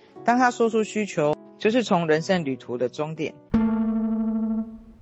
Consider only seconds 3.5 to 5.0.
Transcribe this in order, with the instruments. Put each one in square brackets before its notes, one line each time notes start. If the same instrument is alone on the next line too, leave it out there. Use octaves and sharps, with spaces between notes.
[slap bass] A3 A#3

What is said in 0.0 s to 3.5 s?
当他说出需求。就是从人生旅途的终点，